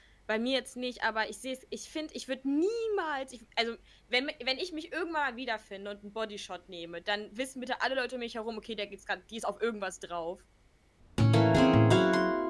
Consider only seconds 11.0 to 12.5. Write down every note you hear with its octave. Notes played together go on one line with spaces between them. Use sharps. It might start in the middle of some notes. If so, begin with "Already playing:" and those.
A2 D#3 C#4
E3 A3 A#3
D#3 C4 C#4 E4 G#4
A2
F#3 E4 F#4 F5
C6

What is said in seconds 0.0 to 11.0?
Bei mir jetzt nicht, aber ich sehe es, ich finde, ich würde niemals, ich, also wenn, wenn ich mich irgendwann mal wiederfinde und einen Bodyshot nehme, dann wissen bitte alle Leute um mich herum, okay, der geht's grad, die ist auf irgendwas drauf.